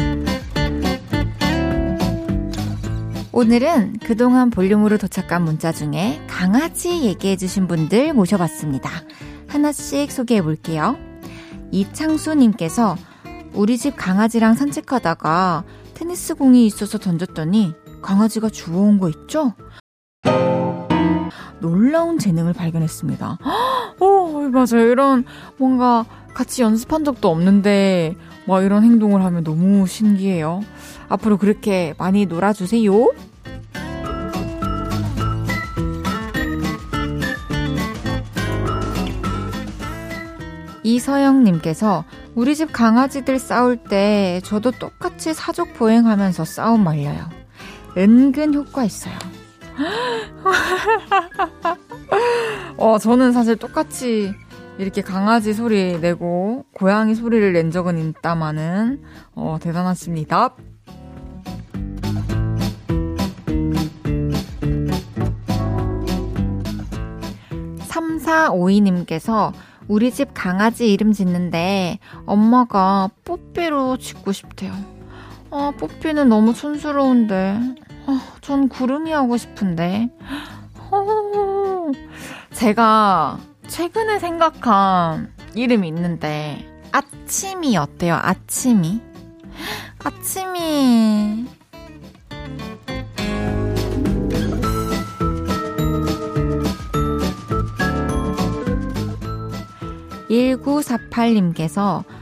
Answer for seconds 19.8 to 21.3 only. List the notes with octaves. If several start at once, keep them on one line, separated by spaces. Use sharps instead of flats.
A2 C3 F3 C4 D#5
F2 D#4 E4 B4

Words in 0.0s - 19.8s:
오늘은 그동안 볼륨으로 도착한 문자 중에 강아지 얘기해주신 분들 모셔봤습니다. 하나씩 소개해 볼게요. 이창수님께서 우리 집 강아지랑 산책하다가 테니스 공이 있어서 던졌더니 강아지가 주워온 거 있죠?